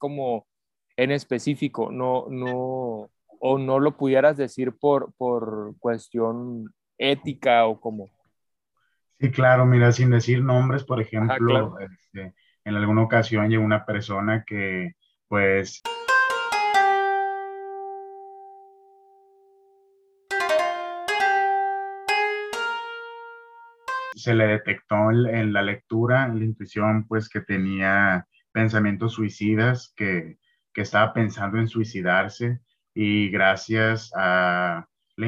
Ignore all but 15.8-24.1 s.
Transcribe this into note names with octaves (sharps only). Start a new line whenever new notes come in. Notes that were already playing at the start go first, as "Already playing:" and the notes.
A#4
C5
A#4
G#4
G4
G4
F4
D#4
F4
G#4
G4
G#4
A#4
C5